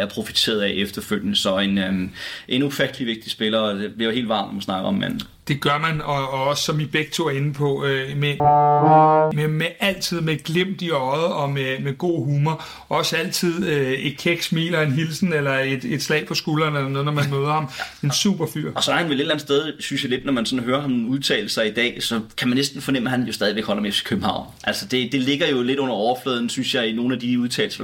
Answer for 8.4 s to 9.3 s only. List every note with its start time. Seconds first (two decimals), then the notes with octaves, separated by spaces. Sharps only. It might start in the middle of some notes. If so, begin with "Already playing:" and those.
Already playing: D3
8.81 D#3